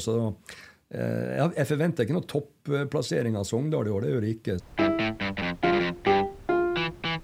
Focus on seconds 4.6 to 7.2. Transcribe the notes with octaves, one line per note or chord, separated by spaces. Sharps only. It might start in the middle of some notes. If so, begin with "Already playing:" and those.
G2 E4
A2
G2
G2
F2
F2 F4
G2
F2
G2 G4
F4
E3
E3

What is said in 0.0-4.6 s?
Så uh, jeg, jeg forventer ikke noe topplassering av Sogndal i år, det gjør jeg ikke.